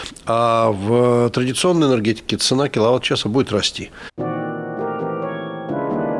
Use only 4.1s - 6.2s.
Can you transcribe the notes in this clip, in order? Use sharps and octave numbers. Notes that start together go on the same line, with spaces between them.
A#2 D#3 E3 C4 F#4 D5
A3 G4 A#4
E3 C4 G4 A#4
C#5
C#3 G#3 D4 E4 F4 B4
D#3 G3 A#3 C#4 D4 B4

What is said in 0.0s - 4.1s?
А в традиционной энергетике цена киловатт-часа будет расти,